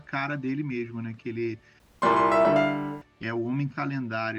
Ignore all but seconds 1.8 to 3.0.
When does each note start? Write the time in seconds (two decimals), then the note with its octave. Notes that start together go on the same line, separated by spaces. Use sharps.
2.02 C2 A#2 G3 C6
2.16 C6
2.32 E5
2.45 D3 G3 E5
2.56 F5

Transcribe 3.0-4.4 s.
é o homem calendário.